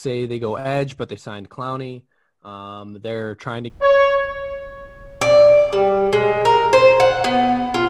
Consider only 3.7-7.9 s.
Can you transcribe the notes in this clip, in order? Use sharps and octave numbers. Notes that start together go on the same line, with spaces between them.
C#5
D5
G3
G#3
A#4
C5
F#5
B3
F4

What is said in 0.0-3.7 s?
say they go edge, but they signed Clowney. Um, they're trying to